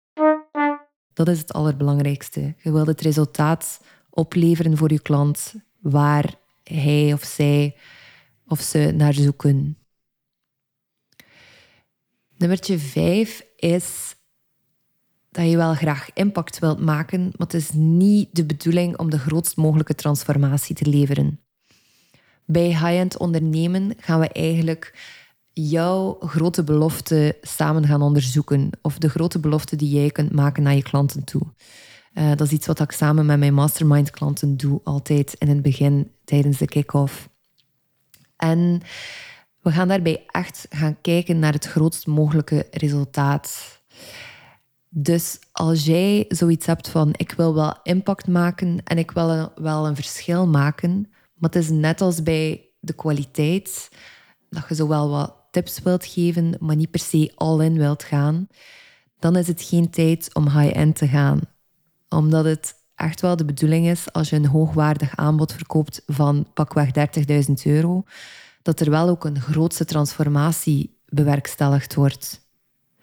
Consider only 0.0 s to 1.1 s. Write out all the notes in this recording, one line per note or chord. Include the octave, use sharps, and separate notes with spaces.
D#4
D4